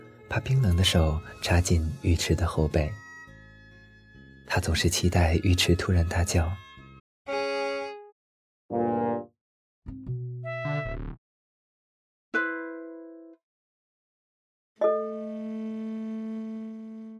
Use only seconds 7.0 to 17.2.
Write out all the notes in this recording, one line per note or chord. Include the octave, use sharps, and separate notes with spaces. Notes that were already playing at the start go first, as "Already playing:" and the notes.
C#4 G#4
D2 G2 A#2
G#2 C4
B2
E5
D3
D1
E4 B4 C5
A3 A4 D#5